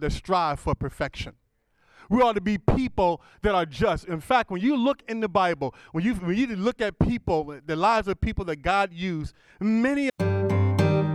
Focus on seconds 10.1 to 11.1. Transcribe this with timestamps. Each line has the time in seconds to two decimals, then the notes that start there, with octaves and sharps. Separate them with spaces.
10.20 G2 G3
10.49 G2 C4
10.78 D#3 G3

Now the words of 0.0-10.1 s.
that strive for perfection? We ought to be people that are just. In fact, when you look in the Bible, when you when you look at people, the lives of people that God used, many